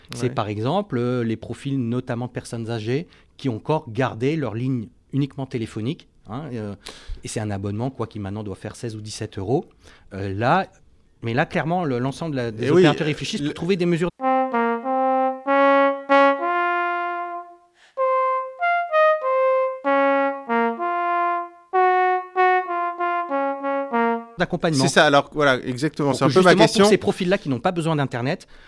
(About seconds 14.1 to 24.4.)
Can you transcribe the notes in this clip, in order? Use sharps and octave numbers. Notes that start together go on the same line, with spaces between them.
C4
A#3
C4
C#4
C#4
F4
C5
F5
D#5
C5
C#4
A#3
F4
F#4
F#4
F4
F4
C#4
C#4
A#3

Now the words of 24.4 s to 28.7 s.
d'accompagnement. C'est ça, alors voilà, exactement. C'est un peu ma justement, question. Pour ces profils-là qui n'ont pas besoin d'Internet,